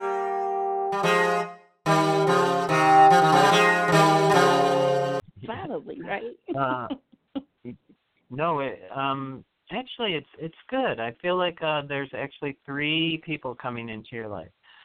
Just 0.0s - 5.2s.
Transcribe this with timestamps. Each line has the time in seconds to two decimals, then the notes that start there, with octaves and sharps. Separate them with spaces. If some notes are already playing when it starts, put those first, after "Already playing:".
Already playing: G3 A#3
0.92 G3
1.03 F3 G#3
1.86 D#3 G3
2.27 C#3 F3
2.69 C3 D#3
3.10 F3
3.22 D#3
3.32 C#3 F3
3.42 G3
3.51 F3 G#3
3.88 F3
3.92 D#3 G3
4.30 G3
4.34 C#3 F3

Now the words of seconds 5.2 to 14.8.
Finally, right? uh, no, it, um, actually, it's it's good. I feel like uh, there's actually three people coming into your life.